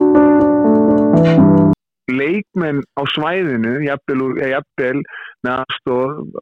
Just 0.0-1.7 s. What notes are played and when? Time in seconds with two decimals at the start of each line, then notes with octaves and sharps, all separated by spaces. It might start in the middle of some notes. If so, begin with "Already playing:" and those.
Already playing: D4 F#4
0.15 D4
0.40 D4
0.64 A3
0.88 D4
1.13 E3
1.38 G2